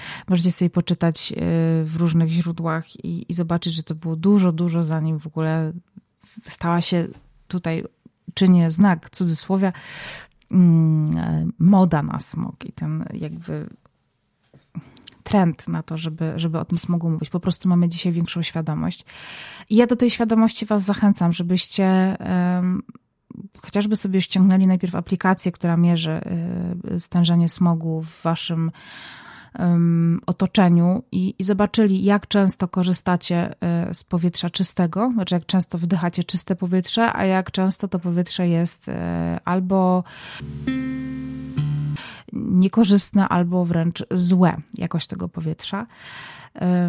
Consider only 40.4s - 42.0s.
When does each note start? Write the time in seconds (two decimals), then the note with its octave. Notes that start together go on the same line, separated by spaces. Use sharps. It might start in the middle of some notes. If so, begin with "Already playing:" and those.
Already playing: D2 C3
40.67 C4
41.56 D2 D3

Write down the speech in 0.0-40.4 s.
Możecie sobie poczytać w różnych źródłach i, i, zobaczyć, że to było dużo, dużo zanim w ogóle stała się tutaj, czynię znak cudzysłowia, mm, moda na smog i ten jakby trend na to, żeby, żeby o tym smogu mówić. Po prostu mamy dzisiaj większą świadomość. I ja do tej świadomości Was zachęcam, żebyście um, chociażby sobie ściągnęli najpierw aplikację, która mierzy y, stężenie smogu w Waszym otoczeniu i, i, zobaczyli, jak często korzystacie e, z powietrza czystego, znaczy jak często wdychacie czyste powietrze, a jak często to powietrze jest e, albo